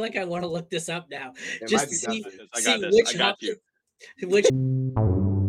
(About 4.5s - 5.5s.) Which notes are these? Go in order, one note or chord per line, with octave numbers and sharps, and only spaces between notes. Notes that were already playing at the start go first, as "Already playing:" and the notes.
Already playing: C3
A2
F#2
G2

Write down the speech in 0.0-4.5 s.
like I want to look this up now. It Just might be see- I See got this. which I got you. Hopkins, which